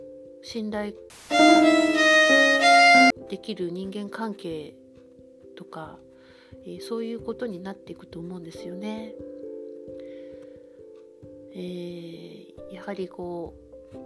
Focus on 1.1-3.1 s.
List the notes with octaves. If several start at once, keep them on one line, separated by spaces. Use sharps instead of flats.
D4 F5
D#4
E4
D#4
E5
D#5
C#4
F5
C4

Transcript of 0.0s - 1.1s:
信頼